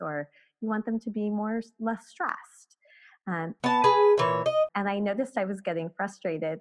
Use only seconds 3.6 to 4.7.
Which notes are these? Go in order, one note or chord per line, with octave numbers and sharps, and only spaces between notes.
B3 A5
G#4 B4
A#2 E3 C#5
D#5